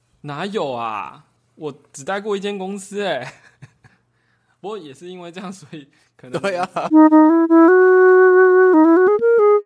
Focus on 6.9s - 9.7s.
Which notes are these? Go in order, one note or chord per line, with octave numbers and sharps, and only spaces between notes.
D#4
D#4
E4
E4
F#4
D#4
E4
F#4
G#4
A#4
G#4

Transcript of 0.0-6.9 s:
哪有啊？我只待过一间公司，哎。不过也是因为这样，所以可能对啊，